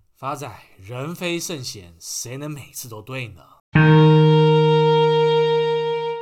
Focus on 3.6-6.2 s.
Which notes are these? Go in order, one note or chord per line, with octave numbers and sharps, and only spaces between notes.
D#3 A#4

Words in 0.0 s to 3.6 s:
发仔人非圣贤，谁能每次都对呢